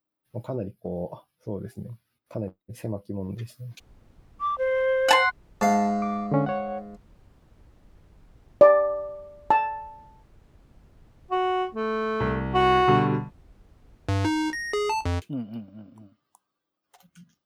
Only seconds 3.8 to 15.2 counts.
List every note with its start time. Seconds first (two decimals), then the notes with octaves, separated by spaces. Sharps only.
4.41 D6
4.58 C5
5.09 F#5 A5 C6
5.61 G#2 F5 A5
6.02 D6
6.31 D3 C#4
6.46 C#5 F#5
8.61 D5
9.50 A5
11.31 F#4
11.75 A3
12.20 C2
12.54 F#4
12.87 B2 D3 G3
14.09 G2
14.25 D#4
14.53 A#6
14.73 G#4
14.89 A5
15.05 F2